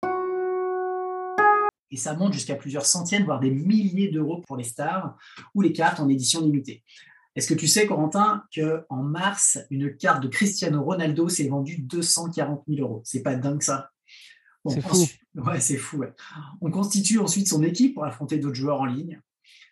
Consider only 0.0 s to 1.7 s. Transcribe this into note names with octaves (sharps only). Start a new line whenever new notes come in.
F#4
G#4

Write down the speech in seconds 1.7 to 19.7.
et ça monte jusqu'à plusieurs centaines, voire des milliers d'euros pour les stars ou les cartes en édition limitée. Est-ce que tu sais, Corentin, qu'en mars, une carte de Cristiano Ronaldo s'est vendue 240 000 euros? C'est pas dingue ça C'est fou. Ouais, c'est fou. On constitue ensuite son équipe pour affronter d'autres joueurs en ligne.